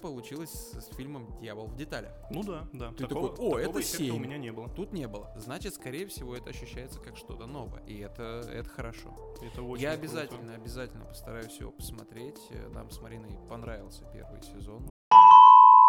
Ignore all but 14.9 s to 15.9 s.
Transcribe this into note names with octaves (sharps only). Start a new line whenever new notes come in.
A5 B5
C6